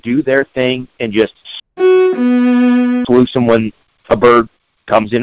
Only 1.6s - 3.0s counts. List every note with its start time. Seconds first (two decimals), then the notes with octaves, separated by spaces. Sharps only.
1.79 F#4
2.16 B3